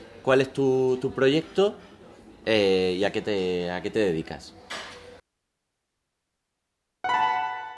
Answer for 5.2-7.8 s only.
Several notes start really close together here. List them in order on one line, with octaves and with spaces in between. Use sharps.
F#5 B5 A5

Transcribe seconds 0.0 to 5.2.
cuál es tu, tu proyecto eh, y a qué, te, a qué te dedicas.